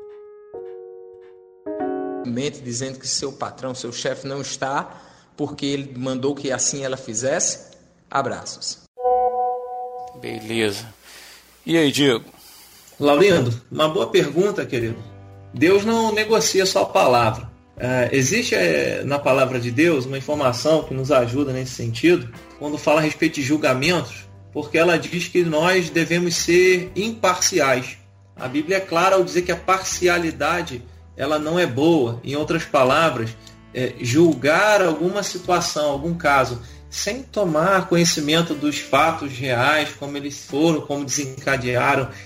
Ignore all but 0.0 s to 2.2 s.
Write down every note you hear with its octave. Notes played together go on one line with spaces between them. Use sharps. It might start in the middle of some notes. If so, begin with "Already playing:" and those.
Already playing: G#4
F#4 A#4
D#4 G#4
C#4 F#4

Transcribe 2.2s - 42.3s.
mente dizendo que seu patrão, seu chefe não está porque ele mandou que assim ela fizesse? Abraços. Beleza. E aí, Diego? Laurindo, uma boa pergunta, querido. Deus não negocia só a palavra. É, existe é, na palavra de Deus uma informação que nos ajuda nesse sentido, quando fala a respeito de julgamentos, porque ela diz que nós devemos ser imparciais. A Bíblia é clara ao dizer que a parcialidade ela não é boa. Em outras palavras, é, julgar alguma situação, algum caso, sem tomar conhecimento dos fatos reais, como eles foram, como desencadearam,